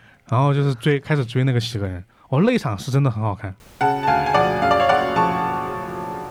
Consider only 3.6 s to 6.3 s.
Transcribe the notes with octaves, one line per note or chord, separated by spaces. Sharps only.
C#3 F#5 A5
A5
D2 F5 G#5
G#5
F3 D5 F#5
F#2 F5
D5
C#5 F5
F#1 D5 F#5
F3 A5 C#6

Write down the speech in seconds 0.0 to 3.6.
然后就是追开始追那个喜格人，哦，那场是真的很好看。